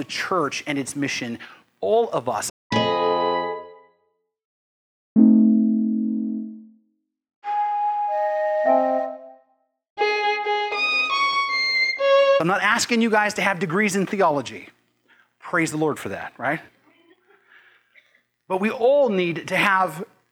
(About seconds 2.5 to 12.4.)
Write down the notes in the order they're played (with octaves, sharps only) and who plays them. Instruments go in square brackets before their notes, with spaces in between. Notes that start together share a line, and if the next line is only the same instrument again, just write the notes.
[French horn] F2 [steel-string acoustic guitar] G#4 D#5 [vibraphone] A4 [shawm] B5
[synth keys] A3 C4 D#4
[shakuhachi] G#5
[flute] D#5
[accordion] C4 [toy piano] E5 G#5
[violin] G#4
G#4
D#6
C#6
C7
C#5